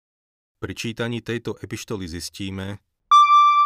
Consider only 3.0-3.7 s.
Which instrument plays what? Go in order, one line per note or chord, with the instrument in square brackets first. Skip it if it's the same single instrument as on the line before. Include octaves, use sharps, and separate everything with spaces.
[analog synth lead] D6